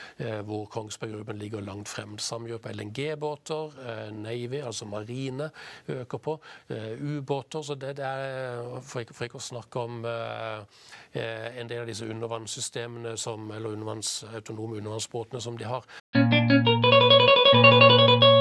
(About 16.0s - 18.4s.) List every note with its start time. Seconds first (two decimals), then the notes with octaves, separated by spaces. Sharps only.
16.15 A#2 C#4
16.32 D4
16.50 C#4
16.67 A#4
16.84 B4
16.92 C#5
17.01 B4
17.10 C#5
17.20 B4
17.28 C#5
17.36 B4
17.45 C#5
17.53 A#2 B4
17.64 C#5
17.72 B4
17.81 C#5
17.90 B4
17.98 C#5
18.08 B4
18.22 C#5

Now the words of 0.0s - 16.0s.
eh, hvor Kongsberg Gruppen ligger langt frem. Samme gjør på LNG-båter, Navy, altså marine, øker på. Ubåter. Så det, det er, for ikke, for ikke, å snakke om en del av disse undervannssystemene som, eller undervanns, autonome undervannsbåtene som de har.